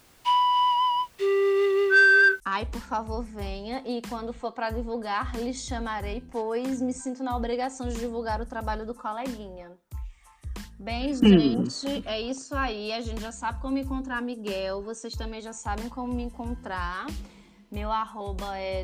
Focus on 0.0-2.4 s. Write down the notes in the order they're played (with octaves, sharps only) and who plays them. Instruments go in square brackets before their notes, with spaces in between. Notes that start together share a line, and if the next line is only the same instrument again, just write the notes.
[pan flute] B5
G4
[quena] G6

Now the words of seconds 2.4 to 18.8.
Ai, por favor, venha. E quando for para divulgar, lhe chamarei, pois me sinto na obrigação de divulgar o trabalho do coleguinha. Bem, gente, é isso aí. A gente já sabe como encontrar Miguel. Vocês também já sabem como me encontrar. Meu arroba é